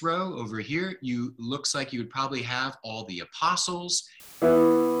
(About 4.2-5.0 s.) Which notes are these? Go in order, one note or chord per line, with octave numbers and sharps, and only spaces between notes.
E3 B3 E4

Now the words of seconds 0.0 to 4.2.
row over here, you looks like you would probably have all the apostles